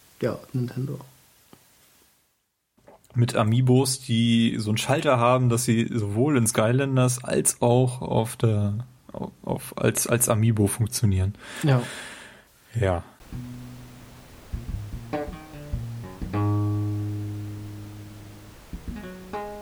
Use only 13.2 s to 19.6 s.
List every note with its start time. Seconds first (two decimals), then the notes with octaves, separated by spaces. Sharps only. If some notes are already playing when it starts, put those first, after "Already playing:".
13.32 B2
14.53 A#2
14.68 A#2
14.73 G#2
14.93 A#2
15.13 D3
15.27 F3
15.32 D#3
15.53 D3
15.73 A#2
16.03 F#2
16.22 F#2
16.33 G#2
18.73 D#3
18.88 A#3
18.96 G#3
19.03 F#3
19.33 G#3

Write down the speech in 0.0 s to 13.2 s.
ja, Nintendo. Mit Amiibos, die so einen Schalter haben, dass sie sowohl in Skylanders als auch auf der auf, als, als Amiibo funktionieren. Ja. Ja.